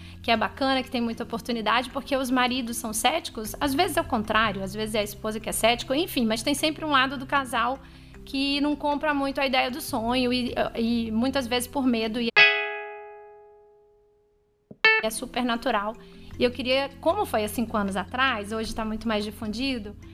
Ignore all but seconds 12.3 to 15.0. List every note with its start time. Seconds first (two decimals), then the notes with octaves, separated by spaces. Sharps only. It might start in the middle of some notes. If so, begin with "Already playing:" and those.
12.37 G#4 E5 F#5 G#5
14.85 A4